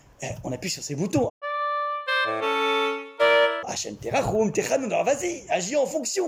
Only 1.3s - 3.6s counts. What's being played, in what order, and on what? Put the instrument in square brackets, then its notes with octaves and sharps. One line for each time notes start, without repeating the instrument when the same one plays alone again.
[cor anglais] D5
[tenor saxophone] C5 [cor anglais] D5
[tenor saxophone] A2
[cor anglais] C#4 [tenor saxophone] A4
[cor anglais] E4 [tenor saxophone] A#4 [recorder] D5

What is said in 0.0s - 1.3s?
on appuie sur ses boutons.